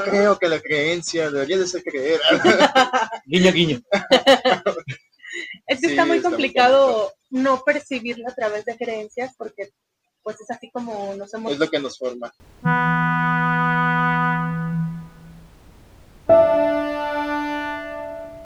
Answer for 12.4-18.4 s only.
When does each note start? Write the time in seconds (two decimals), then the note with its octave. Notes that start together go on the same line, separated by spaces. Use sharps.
12.65 E3 B3
16.29 D4 E5